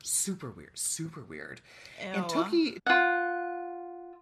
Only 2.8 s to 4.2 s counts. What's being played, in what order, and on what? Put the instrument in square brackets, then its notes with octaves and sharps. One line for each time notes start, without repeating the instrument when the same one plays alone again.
[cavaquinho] F4 F#5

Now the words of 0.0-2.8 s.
super weird, super weird. And Ew. Tookie